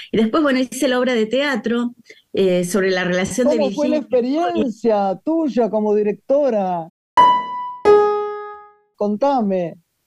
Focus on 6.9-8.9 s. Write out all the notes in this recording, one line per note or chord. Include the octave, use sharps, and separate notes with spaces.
B5
G#4